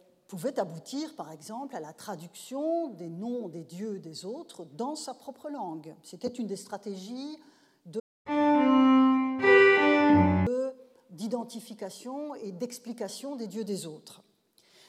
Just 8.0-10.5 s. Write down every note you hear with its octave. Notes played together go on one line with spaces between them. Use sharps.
D4
C4
G4 B4
D4
F#2